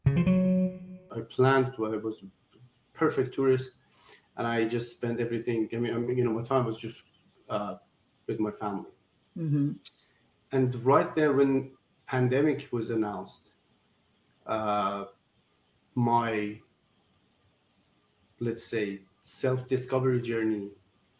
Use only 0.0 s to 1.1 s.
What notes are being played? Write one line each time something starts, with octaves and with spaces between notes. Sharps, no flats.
C#3
F3
F#3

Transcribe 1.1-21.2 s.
I planned to. I was perfect tourist, and I just spent everything. I mean, I mean you know, my time was just uh, with my family. Mm-hmm. And right there, when pandemic was announced, uh, my let's say, self discovery journey